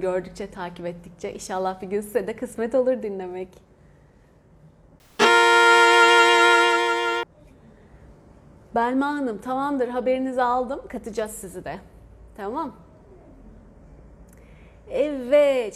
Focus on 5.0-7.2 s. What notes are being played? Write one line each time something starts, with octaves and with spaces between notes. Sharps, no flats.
F4 A#4